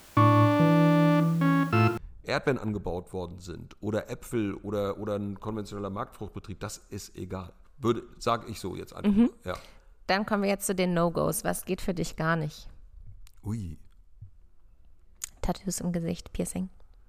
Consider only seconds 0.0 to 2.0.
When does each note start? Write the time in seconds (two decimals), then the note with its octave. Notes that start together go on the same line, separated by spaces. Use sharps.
0.17 A2 D4 C#6
0.60 E3
1.41 C#4
1.73 A2 F4 E6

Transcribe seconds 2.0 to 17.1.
Erdbeeren angebaut worden sind oder Äpfel oder, oder ein konventioneller Marktfruchtbetrieb, das ist egal. Würde, sage ich so jetzt einfach Mhm. Ja. Dann kommen wir jetzt zu den No-Gos. Was geht für dich gar nicht? Ui. Tattoos im Gesicht, Piercing.